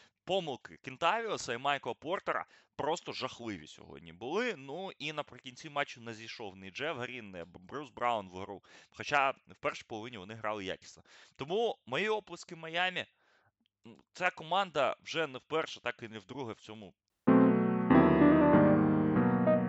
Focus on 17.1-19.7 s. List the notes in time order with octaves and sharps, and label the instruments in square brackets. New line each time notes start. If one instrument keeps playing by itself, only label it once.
[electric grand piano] B2 F#3 A3 [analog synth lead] C4
[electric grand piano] D#2 D3 F#3 B3 E4 [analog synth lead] C4
[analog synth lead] D4
D#4
D4
[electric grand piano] G#2 D#3 G3 A#3
B2 F#3 A#3
[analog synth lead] D#4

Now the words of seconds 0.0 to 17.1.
Помилки Кентавіоса і Майкла Портера просто жахливі сьогодні були. Ну і наприкінці матчу не зійшов ні Джеф Грін, ні Брюс Браун в гру. Хоча в першій половині вони грали якісно. Тому мої оплески Майамі. Ця команда вже не вперше, так і не вдруге в цьому